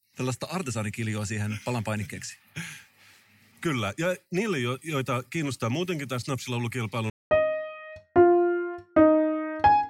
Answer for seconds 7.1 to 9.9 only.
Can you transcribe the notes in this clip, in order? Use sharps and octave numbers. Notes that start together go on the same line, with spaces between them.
D#5
F4
D#4
G#5